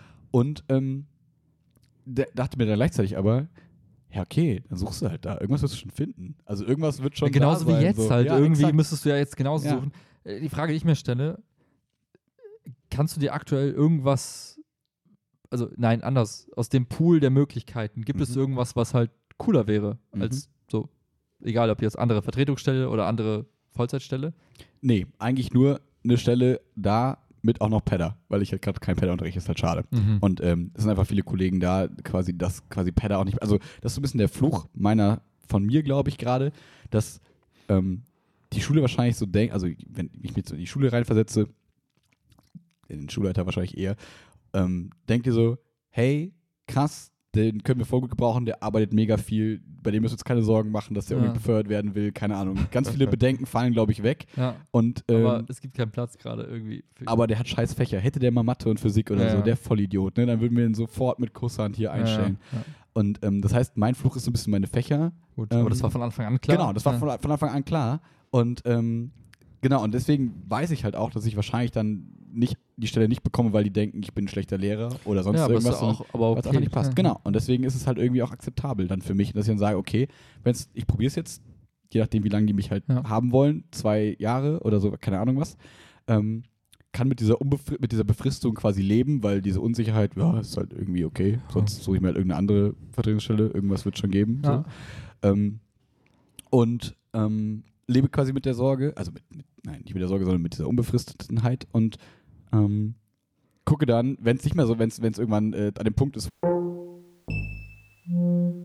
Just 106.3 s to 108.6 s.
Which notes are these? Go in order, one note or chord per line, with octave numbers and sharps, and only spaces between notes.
F3
G#1 E7
F3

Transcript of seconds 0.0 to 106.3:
Und ähm, dachte mir dann gleichzeitig aber, ja okay, dann suchst du halt da, irgendwas wirst du schon finden. Also irgendwas wird schon genauso da sein, wie jetzt so. halt. Ja, Irgendwie exakt. müsstest du ja jetzt genauso Ja. suchen. Äh, Die Frage, die ich mir stelle, kannst du dir aktuell irgendwas, also nein, anders, aus dem Pool der Möglichkeiten, gibt es Mhm. irgendwas, was halt cooler wäre, Mhm. als so, egal ob jetzt andere Vertretungsstelle oder andere Vollzeitstelle? Nee, eigentlich nur eine Stelle da mit auch noch Pedder, weil ich halt gerade kein Pedder unterrichte, ist halt schade. Mhm. Und ähm, es sind einfach viele Kollegen da, quasi, dass quasi Pedder auch nicht. Also, das ist so ein bisschen der Fluch meiner, von mir, glaube ich, gerade, dass ähm, die Schule wahrscheinlich so denkt, also wenn ich mich so in die Schule reinversetze, in den Schulleiter wahrscheinlich eher, ähm, denkt ihr so, hey, krass, den können wir voll gut gebrauchen, der arbeitet mega viel, bei dem müssen wir uns keine Sorgen machen, dass der Ja. irgendwie befördert werden will, keine Ahnung. Ganz viele Bedenken fallen, glaube ich, weg. ja, Und ähm, aber es gibt keinen Platz gerade irgendwie. Für aber der hat scheiß Fächer. Hätte der mal Mathe und Physik oder Ja, so, der Vollidiot, ne? Dann würden wir ihn sofort mit Kusshand hier einstellen. Und ähm, das heißt, mein Fluch ist so ein bisschen meine Fächer. Gut, Ähm, aber das war von Anfang an klar. Genau, das war von, von Anfang an klar. Und ähm, genau, und deswegen weiß ich halt auch, dass ich wahrscheinlich dann nicht die Stelle nicht bekomme, weil die denken, ich bin ein schlechter Lehrer oder sonst ja, aber irgendwas. auch, aber was okay. einfach nicht passt. Ja. Genau. Und deswegen ist es halt irgendwie auch akzeptabel dann für mich, dass ich dann sage, okay, wenn's, ich probiere es jetzt, je nachdem, wie lange die mich halt Ja. haben wollen, zwei Jahre oder so, keine Ahnung was, ähm, kann mit dieser, Unbefri mit dieser Befristung quasi leben, weil diese Unsicherheit, ja, ist halt irgendwie okay. Sonst suche ich mir halt irgendeine andere Vertretungsstelle, irgendwas wird schon geben. So. Ähm, und ähm, lebe quasi mit der Sorge, also mit, mit, nein, nicht mit der Sorge, sondern mit dieser Unbefristetenheit und ähm, gucke dann, wenn es nicht mehr so, wenn es irgendwann äh, an dem Punkt ist,